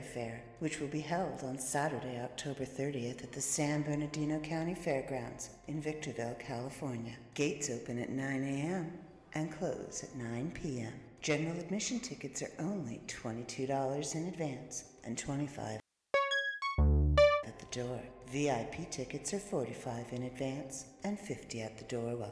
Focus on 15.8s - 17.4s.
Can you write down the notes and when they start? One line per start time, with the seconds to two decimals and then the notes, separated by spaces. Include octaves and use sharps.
16.14 C#5
16.31 G#6
16.62 C#6
16.78 D2
17.18 D5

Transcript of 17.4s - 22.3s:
at the door. VIP tickets are 45 in advance and 50 at the door while